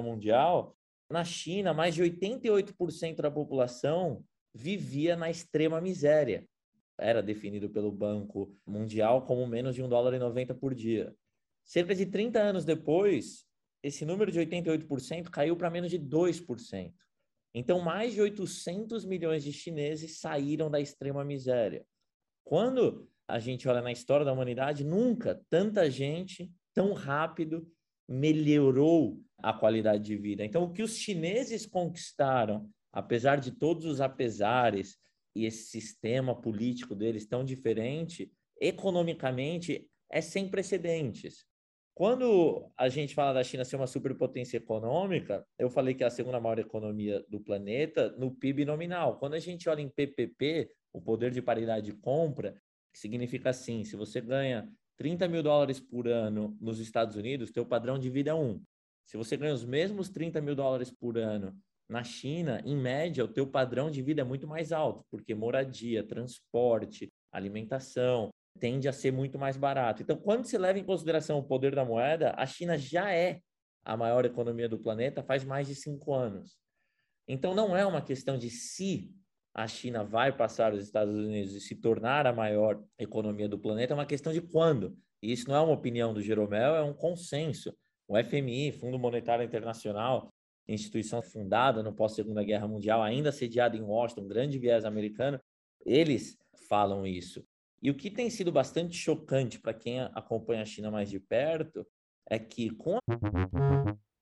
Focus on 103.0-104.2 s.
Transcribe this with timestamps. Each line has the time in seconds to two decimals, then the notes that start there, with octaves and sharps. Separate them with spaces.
103.08 A#2
103.22 G#2
103.33 F2
103.38 F#2
103.53 F2 C#3
103.69 F#2
103.84 G#2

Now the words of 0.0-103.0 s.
mundial, na China, mais de 88% da população vivia na extrema miséria. Era definido pelo Banco Mundial como menos de um dólar e 90 por dia. Cerca de 30 anos depois, esse número de 88% caiu para menos de 2%. Então, mais de 800 milhões de chineses saíram da extrema miséria. Quando a gente olha na história da humanidade, nunca tanta gente tão rápido melhorou a qualidade de vida. Então, o que os chineses conquistaram, apesar de todos os apesares e esse sistema político deles tão diferente, economicamente é sem precedentes. Quando a gente fala da China ser uma superpotência econômica, eu falei que é a segunda maior economia do planeta no PIB nominal. Quando a gente olha em PPP, o poder de paridade de compra, que significa assim, se você ganha 30 mil dólares por ano nos Estados Unidos, teu padrão de vida é um. Se você ganha os mesmos 30 mil dólares por ano na China, em média, o teu padrão de vida é muito mais alto, porque moradia, transporte, alimentação tende a ser muito mais barato. Então, quando se leva em consideração o poder da moeda, a China já é a maior economia do planeta faz mais de cinco anos. Então, não é uma questão de se a China vai passar os Estados Unidos e se tornar a maior economia do planeta, é uma questão de quando. E isso não é uma opinião do Jeromel, é um consenso. O FMI, Fundo Monetário Internacional, instituição fundada no pós-Segunda Guerra Mundial, ainda sediada em Washington, grande viés americano, eles falam isso. E o que tem sido bastante chocante para quem acompanha a China mais de perto é que, com